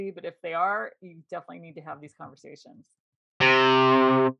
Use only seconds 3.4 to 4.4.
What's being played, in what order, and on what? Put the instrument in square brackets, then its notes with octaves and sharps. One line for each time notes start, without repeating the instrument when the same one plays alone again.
[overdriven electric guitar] C3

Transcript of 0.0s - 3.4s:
be, but if they are, you definitely need to have these conversations.